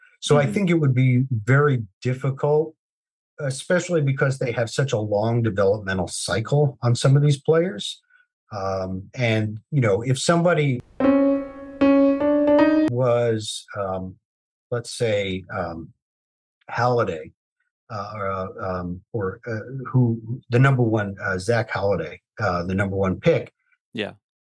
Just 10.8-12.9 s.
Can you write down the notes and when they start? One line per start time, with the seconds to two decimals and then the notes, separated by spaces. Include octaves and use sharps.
11.00 C4
11.04 C#4
11.81 C#4
12.20 D4
12.47 D4
12.59 D#4